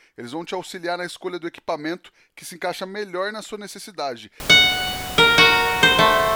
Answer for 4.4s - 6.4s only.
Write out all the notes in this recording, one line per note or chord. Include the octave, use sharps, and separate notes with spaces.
F#5
A#4
F#4
C5
A3